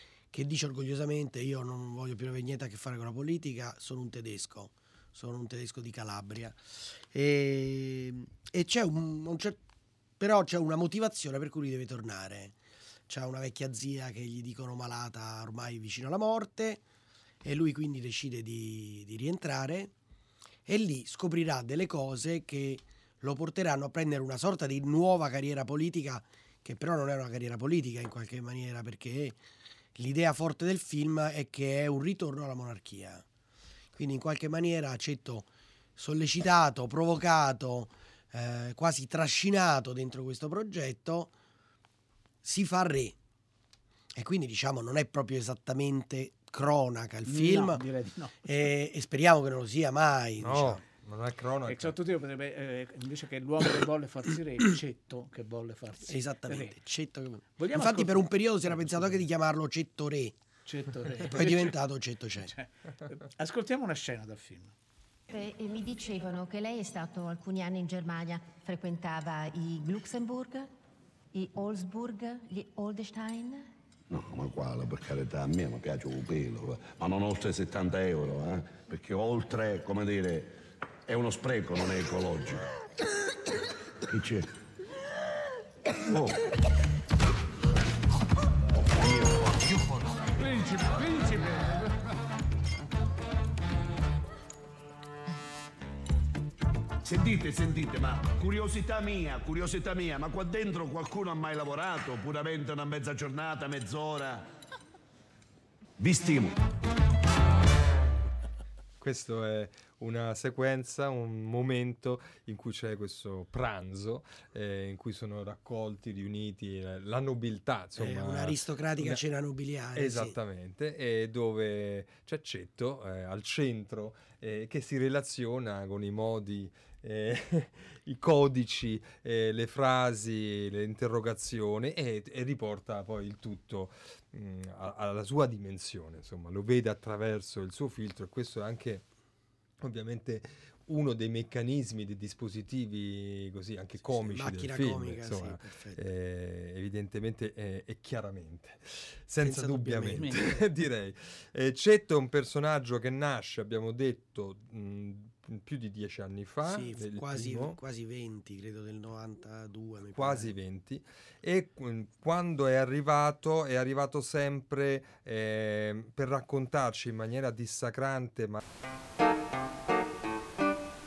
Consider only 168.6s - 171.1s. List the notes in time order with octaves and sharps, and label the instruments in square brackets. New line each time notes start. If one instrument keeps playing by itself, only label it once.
[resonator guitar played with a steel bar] C3
F#3 A#3 D#4 A4
C3
F#3 A#3 D#4 A4
A2
G3 D4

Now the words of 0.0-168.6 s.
che dice orgogliosamente io non voglio più avere niente a che fare con la politica, sono un tedesco, sono un tedesco di Calabria. E, e c'è un, un cer- però c'è una motivazione per cui deve tornare. C'ha una vecchia zia che gli dicono malata ormai vicino alla morte e lui quindi decide di, di rientrare e lì scoprirà delle cose che lo porteranno a prendere una sorta di nuova carriera politica che però non è una carriera politica in qualche maniera perché l'idea forte del film è che è un ritorno alla monarchia. Quindi in qualche maniera Cetto sollecitato, provocato, eh, quasi trascinato dentro questo progetto, si fa re. E quindi diciamo non è proprio esattamente cronaca il film No, direi di no. e, e speriamo che non lo sia mai. No, diciamo. Non è cronaca. E soprattutto potrebbe, eh, invece che l'uomo che volle farsi re, Cetto che volle farsi Esattamente. re. Cetto che- Vogliamo Infatti ascolt- per un periodo si era pensato anche di chiamarlo Cetto Re, Cetto re. e poi è diventato Cetto C'è. Cioè, eh, ascoltiamo una scena dal film. E e mi dicevano che lei è stato alcuni anni in Germania, frequentava i Luxemburg, i Olsburg, gli Oldestein. No, ma quale, per carità, a me mi piace un pelo, ma non oltre 70 euro, eh? perché oltre, come dire, è uno spreco, non è ecologico. Chi c'è? Oh, Principe, principe! Sentite, sentite, ma curiosità mia, curiosità mia, ma qua dentro qualcuno ha mai lavorato? Puramente una mezza giornata, mezz'ora? Vi stimo. Questo è una sequenza, un momento in cui c'è questo pranzo, eh, in cui sono raccolti, riuniti eh, la nobiltà, insomma. È un'aristocratica una- cena nobiliare. sì. Esattamente, e dove c'è Cetto eh, al centro eh, che si relaziona con i modi, eh, i codici, eh, le frasi, le interrogazioni e, e riporta poi il tutto mh, a- alla sua dimensione, insomma, lo vede attraverso il suo filtro e questo è anche ovviamente uno dei meccanismi, dei dispositivi così anche comici del macchina film, comica, sì, insomma, perfetto. eh, evidentemente eh, e chiaramente, senza, Senza dubbiamente, dubbiamente. direi. Eh, Cetto è un personaggio che nasce, abbiamo detto, mh, più di dieci anni fa, Sì, quasi, primo, quasi 20, credo del 92. mi quasi pare. 20 e mm, quando è arrivato è arrivato sempre eh, per raccontarci in maniera dissacrante ma